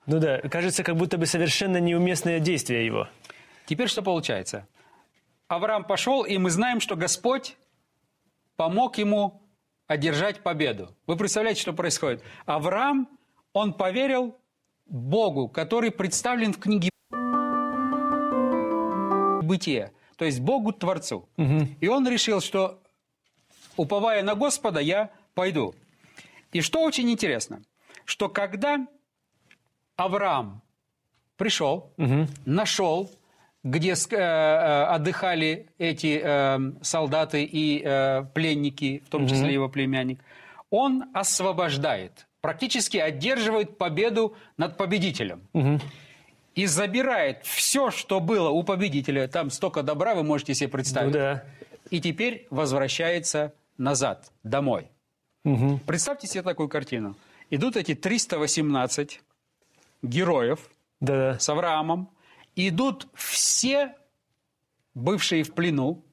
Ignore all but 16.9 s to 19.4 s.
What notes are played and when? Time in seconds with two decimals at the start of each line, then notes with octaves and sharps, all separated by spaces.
17.13 B3 D5
17.33 D4
17.53 D5
17.72 C4 D4
17.92 D4
18.12 D4
18.32 B3 C5
18.52 E4
18.62 A3
18.71 E4
18.91 G3 E4
19.11 G4